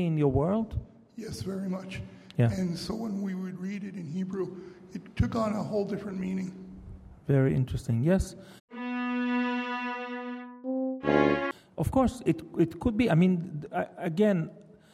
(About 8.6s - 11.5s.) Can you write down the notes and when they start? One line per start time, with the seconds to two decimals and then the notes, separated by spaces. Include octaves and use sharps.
8.75 B3
10.64 C4
11.04 D2 C#4 F4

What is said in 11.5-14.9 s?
of course, it, it could be. I mean, again,